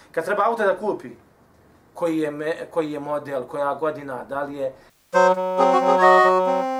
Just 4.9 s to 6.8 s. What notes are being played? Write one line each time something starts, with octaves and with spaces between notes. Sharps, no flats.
F#3 C5
F#3
C4 G#4
F#4
F#3
G#4
C#5
F#4 D#5
F#3
C4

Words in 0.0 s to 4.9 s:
Kad treba auto da kupi, koji je, me, koji je model, koja godina, da li je